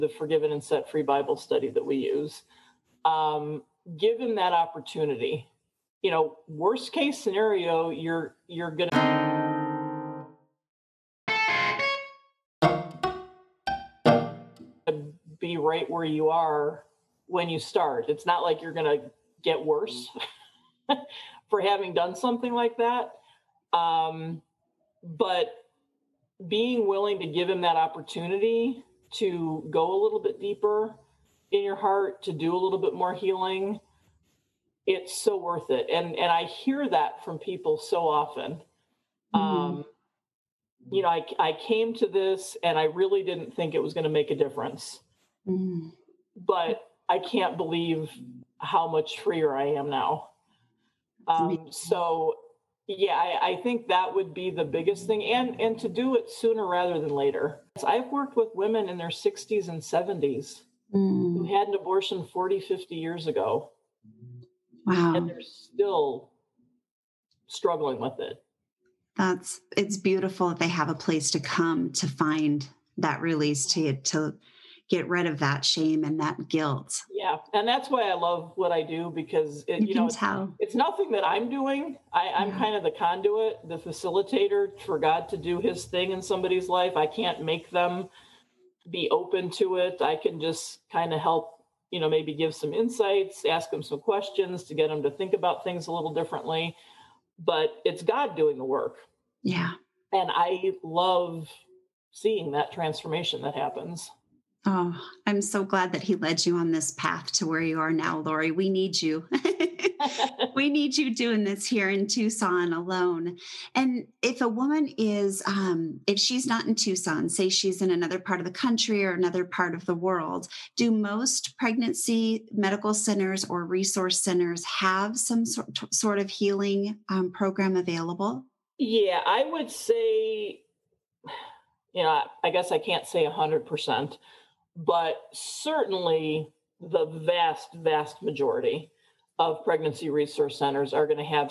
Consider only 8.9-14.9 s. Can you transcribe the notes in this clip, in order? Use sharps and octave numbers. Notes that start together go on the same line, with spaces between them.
D3 D#3 C4 D#4
A4
F4 G#4
C#5
D#3 F3 D#4 F5 C#6
F#4
G5
A#1 D#3 D4 F5 G5